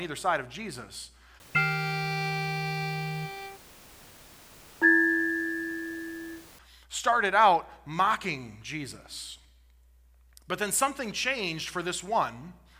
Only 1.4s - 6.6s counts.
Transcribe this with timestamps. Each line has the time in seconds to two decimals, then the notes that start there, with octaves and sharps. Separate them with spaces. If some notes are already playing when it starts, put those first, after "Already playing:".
1.55 D#3 G4 F6 C7 E7
4.82 E4 G#6 A6